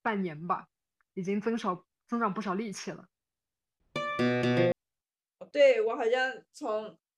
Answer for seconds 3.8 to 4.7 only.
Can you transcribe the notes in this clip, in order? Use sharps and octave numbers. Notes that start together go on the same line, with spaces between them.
D5
B2
B2
F3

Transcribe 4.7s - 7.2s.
对，我好像从